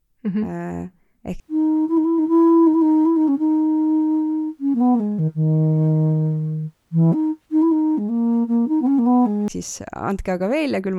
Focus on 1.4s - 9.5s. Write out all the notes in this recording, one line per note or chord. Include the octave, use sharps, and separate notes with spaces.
D#4
E4
D#4
E4
D#4
E4
D#4
E4
D#4
E4
D#4
C#4
D#4
C#4
A#3
B3
A#3
G#3
D#3
D#3
E3
D#4
D#4
E4
D#4
G#3
A#3
A#3
D#4
B3
C#4
A#3
B3
G#3